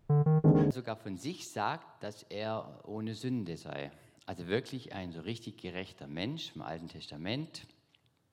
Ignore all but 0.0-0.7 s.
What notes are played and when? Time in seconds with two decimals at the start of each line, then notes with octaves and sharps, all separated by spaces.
0.09 D3
0.26 D#3
0.44 D#2 D3 D#3 G#3 C4
0.54 D#3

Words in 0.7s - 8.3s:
sogar von sich sagt, dass er ohne Sünde sei. Also wirklich ein so richtig gerechter Mensch im Alten Testament.